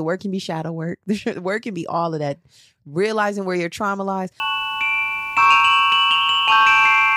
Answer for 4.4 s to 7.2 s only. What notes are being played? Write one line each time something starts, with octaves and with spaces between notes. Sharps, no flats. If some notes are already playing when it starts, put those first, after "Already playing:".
Already playing: A5 C#6 F#6 E7 F#7
D7 E7
A#5 C#6 E6 G6 D7 E7
D#7 F7
E7 F#7
E7 F#7
F7 G7
E7 F#7
A5 C#6 E6 G6 D#7 F7
D7 E7
C7 D7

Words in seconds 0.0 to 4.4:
The work can be shadow work. The work can be all of that. Realizing where your trauma lies.